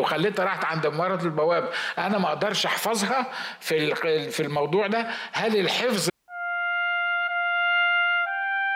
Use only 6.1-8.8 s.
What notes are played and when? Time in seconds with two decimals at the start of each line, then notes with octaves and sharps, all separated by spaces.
6.31 F5
7.29 F5
8.27 G5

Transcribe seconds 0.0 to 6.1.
وخليتها راحت عند مرات البواب أنا ما أقدرش أحفظها في في الموضوع ده. هل الحفظ